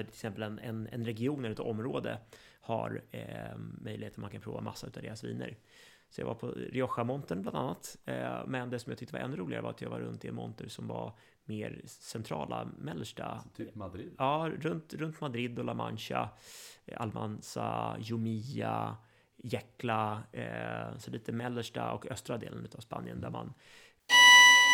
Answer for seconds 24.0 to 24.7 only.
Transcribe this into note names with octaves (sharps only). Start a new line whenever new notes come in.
B5